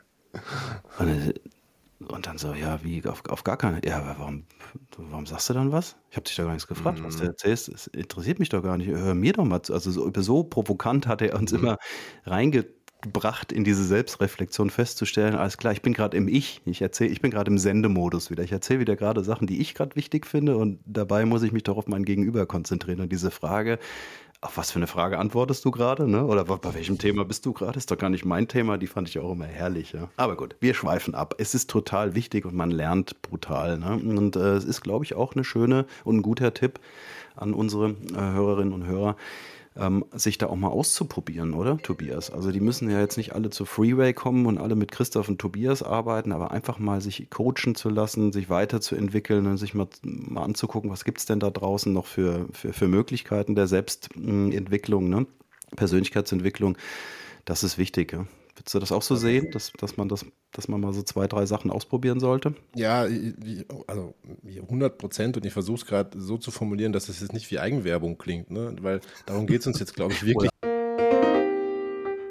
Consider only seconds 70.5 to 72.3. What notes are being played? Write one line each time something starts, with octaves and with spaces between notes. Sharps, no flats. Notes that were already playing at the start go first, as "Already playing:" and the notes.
A#3
A#3
C4
D#4
G4
G4